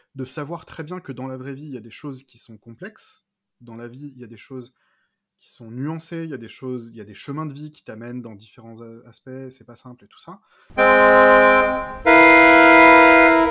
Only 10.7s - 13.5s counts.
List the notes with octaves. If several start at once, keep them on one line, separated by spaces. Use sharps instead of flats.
G#3 C4 G5
E4 A#4 B4 F5